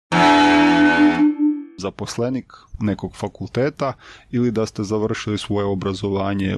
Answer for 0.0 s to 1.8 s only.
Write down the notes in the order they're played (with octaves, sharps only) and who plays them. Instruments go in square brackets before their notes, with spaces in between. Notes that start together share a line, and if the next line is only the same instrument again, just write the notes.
[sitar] E2 [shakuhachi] D4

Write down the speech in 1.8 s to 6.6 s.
zaposlenik nekog fakulteta ili da ste završili svoje obrazovanje